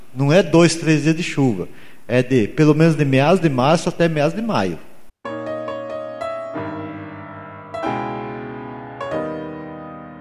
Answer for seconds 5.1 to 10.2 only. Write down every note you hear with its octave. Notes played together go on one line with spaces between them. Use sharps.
A#2 A#3 D#4 C#5
D#5
C#5
D#5
E5
G#1 G2 D#3
E5
C#2 B2 G#3 C#4 E4 G5
C#5
D#2 D#3 G3 B3 D#5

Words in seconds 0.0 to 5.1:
Não é dois, três dias de chuva. É de pelo menos de meados de março até meados de maio.